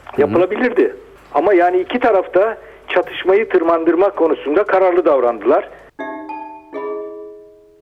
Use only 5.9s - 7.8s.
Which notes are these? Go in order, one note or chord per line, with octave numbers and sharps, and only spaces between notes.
D#4 G4 E5
A5
E4 G#4 D#5 B5